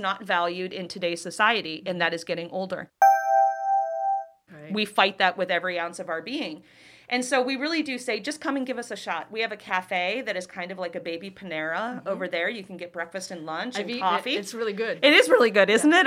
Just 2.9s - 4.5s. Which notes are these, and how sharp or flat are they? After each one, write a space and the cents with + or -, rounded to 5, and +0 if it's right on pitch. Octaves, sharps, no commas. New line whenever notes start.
E5 +0 G5 +0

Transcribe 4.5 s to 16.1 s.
Right. We fight that with every ounce of our being. And so we really do say, just come and give us a shot. We have a cafe that is kind of like a baby Panera mm-hmm. over there. You can get breakfast and lunch I've and coffee. It. It's really good. It is really good, isn't yeah, it?